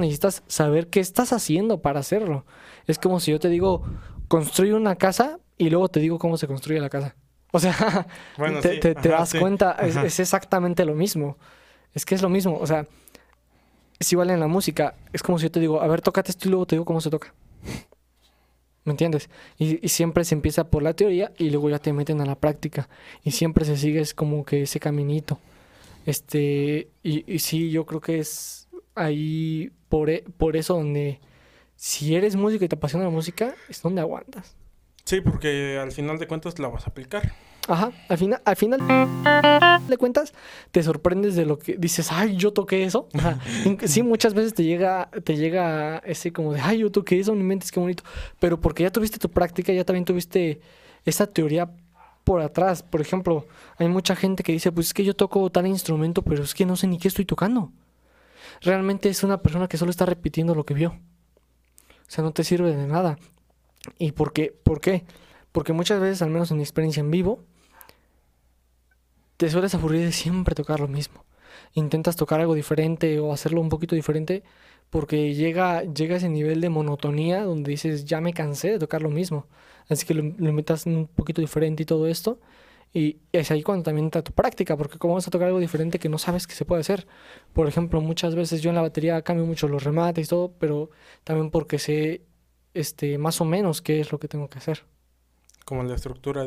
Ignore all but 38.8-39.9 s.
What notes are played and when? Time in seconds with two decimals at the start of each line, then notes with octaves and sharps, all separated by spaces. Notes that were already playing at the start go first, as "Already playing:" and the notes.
Already playing: C3 F3
38.90 C4
39.26 D4
39.44 D4
39.62 F4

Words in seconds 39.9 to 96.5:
de cuentas te sorprendes de lo que dices, ay, yo toqué eso. sí, muchas veces te llega, te llega ese como de, ay, yo toqué eso, mi mente es que bonito. Pero porque ya tuviste tu práctica, ya también tuviste esa teoría por atrás. Por ejemplo, hay mucha gente que dice, pues es que yo toco tal instrumento, pero es que no sé ni qué estoy tocando. Realmente es una persona que solo está repitiendo lo que vio. O sea, no te sirve de nada. ¿Y por qué? ¿Por qué? Porque muchas veces, al menos en mi experiencia en vivo, te sueles aburrir de siempre tocar lo mismo. Intentas tocar algo diferente o hacerlo un poquito diferente porque llega, llega ese nivel de monotonía donde dices, ya me cansé de tocar lo mismo. Así que lo, metas un poquito diferente y todo esto. Y es ahí cuando también entra tu práctica, porque como vas a tocar algo diferente que no sabes que se puede hacer. Por ejemplo, muchas veces yo en la batería cambio mucho los remates y todo, pero también porque sé este, más o menos qué es lo que tengo que hacer como la estructura